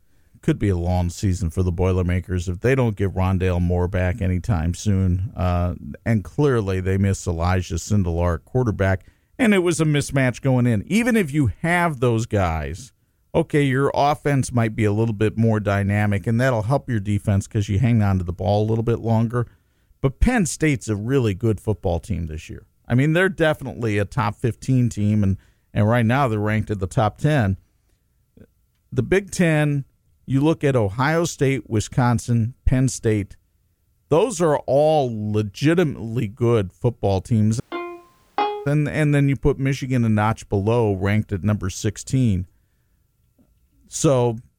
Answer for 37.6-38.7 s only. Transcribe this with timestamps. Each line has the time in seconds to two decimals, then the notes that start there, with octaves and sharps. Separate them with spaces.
37.72 F4
38.38 G#4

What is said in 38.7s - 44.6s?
And, and then you put Michigan a notch below, ranked at number 16. So